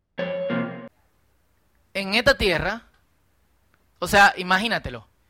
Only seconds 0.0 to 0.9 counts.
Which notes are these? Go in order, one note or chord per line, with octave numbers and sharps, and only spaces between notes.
F2 C#5
C3 F3 A#3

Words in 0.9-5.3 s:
en esta tierra, o sea, imagínatelo,